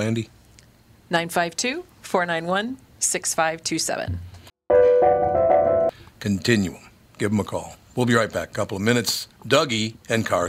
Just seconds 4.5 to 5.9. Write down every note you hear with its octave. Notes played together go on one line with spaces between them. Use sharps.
B4 D5
D5 F#5
F#5
C5 E5
D5 F#5
C5 E5